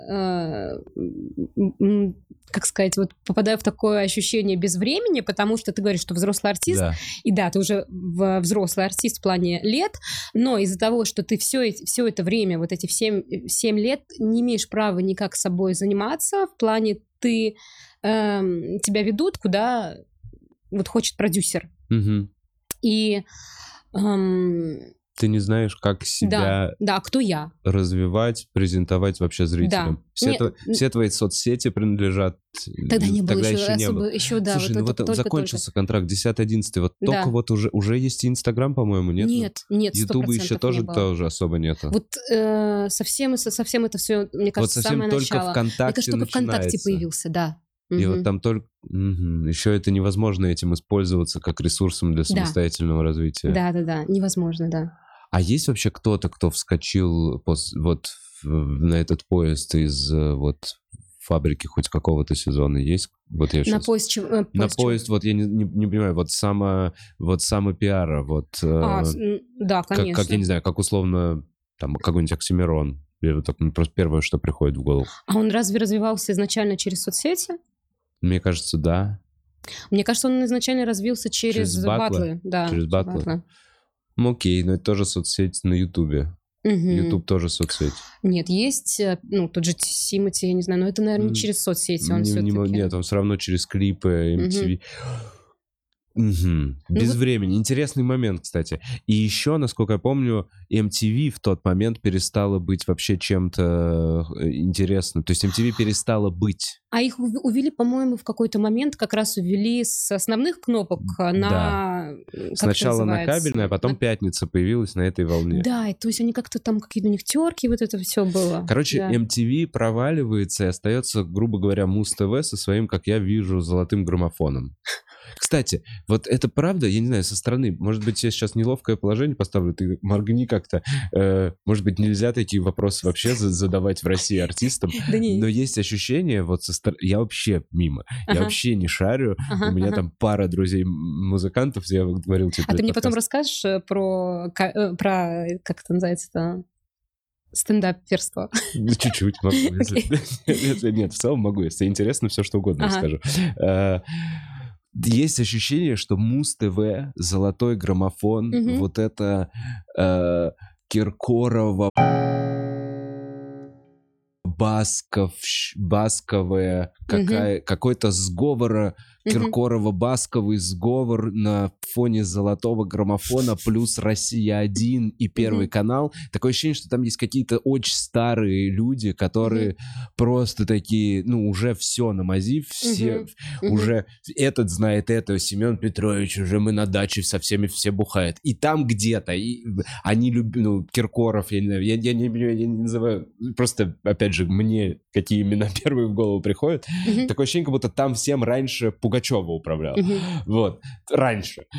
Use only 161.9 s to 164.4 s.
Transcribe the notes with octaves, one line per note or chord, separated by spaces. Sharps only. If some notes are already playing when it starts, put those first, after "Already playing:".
C#2 B2 E3 A#3 F#5 G5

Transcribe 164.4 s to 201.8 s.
Басков, Басковая, какая, какой-то сговора. Киркорова-Басковый сговор на фоне золотого граммофона плюс Россия-1 и Первый канал. Такое ощущение, что там есть какие-то очень старые люди, которые просто такие, ну, уже все намазив, все, Мгм. Мгм. уже этот знает это, Семен Петрович, уже мы на даче со всеми все бухают. И там где-то, и они любят, ну, Киркоров, я не знаю, я, я не, я не называю, просто, опять же, мне какие имена первые в голову приходят. Такое ощущение, как будто там всем раньше Пугачева управлял. Вот, раньше.